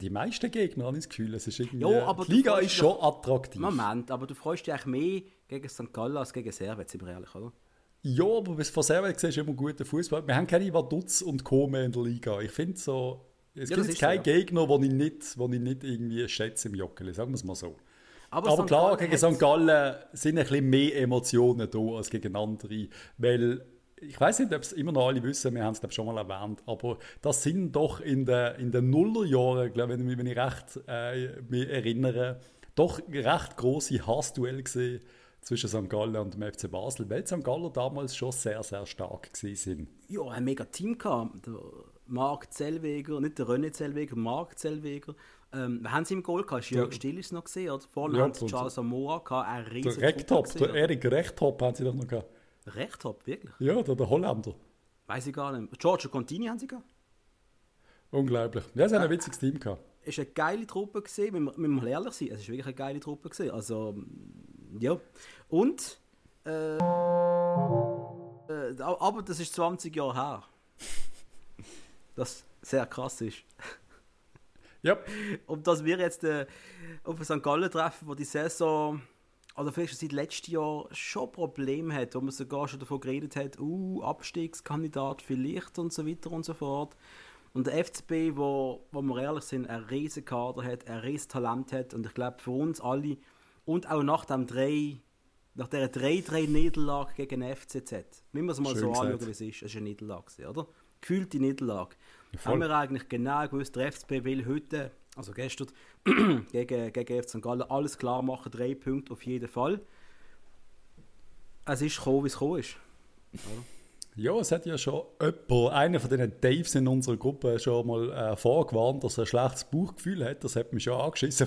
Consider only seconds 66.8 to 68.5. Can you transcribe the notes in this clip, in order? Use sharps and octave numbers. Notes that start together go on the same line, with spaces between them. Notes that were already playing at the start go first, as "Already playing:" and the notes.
Already playing: F3
C#3
A#2